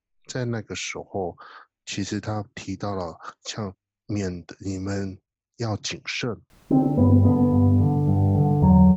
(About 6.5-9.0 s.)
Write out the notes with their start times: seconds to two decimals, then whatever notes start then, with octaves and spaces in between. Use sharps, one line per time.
6.70 D3 C4
6.97 G2 B3
7.24 D3 B3
7.52 G2
7.80 D3
8.07 G2
8.35 D3
8.62 E2 F#3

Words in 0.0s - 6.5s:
在那个时候，其实他提到了，像免得你们要谨慎，